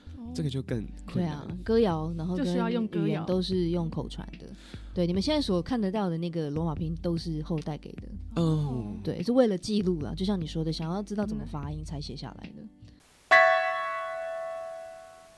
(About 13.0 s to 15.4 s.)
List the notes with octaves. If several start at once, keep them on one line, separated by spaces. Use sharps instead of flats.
E5 F#5 C#6 G#6 A6 B6